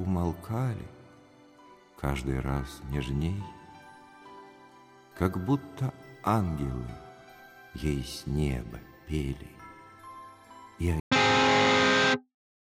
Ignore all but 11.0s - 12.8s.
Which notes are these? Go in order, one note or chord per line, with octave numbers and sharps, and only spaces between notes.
C4 G#4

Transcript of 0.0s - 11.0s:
умолкали, каждый раз нежней, как будто ангелы ей с неба пели и о